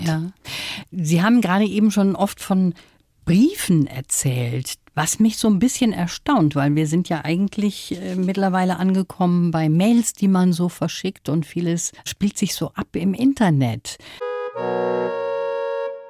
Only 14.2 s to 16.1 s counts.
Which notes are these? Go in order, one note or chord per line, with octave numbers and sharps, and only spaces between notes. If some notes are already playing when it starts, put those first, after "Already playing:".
Already playing: G#4 B4
B2 F#3 A#4 C#5